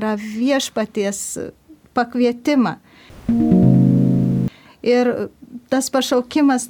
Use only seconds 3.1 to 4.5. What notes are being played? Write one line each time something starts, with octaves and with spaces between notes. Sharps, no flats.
A#3
D#4
F#3
C3
F#3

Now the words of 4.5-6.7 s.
Ir tas pašaukimas